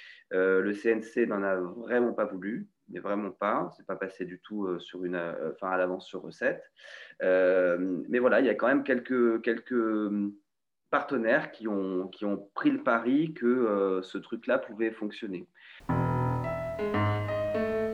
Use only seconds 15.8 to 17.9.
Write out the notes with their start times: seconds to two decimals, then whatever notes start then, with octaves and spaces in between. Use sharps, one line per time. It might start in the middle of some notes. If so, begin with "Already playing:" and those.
15.89 E1
16.44 E5
16.79 G#3
16.94 G#2
17.28 D#5
17.54 A3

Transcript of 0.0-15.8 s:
Euh, le CNC n'en a vraiment pas voulu, mais vraiment pas. C'est pas passé du tout sur une, enfin à l'avance sur recette. mais voilà, il y a quand même quelques quelques partenaires qui ont, qui ont pris le pari que ce truc-là pouvait fonctionner.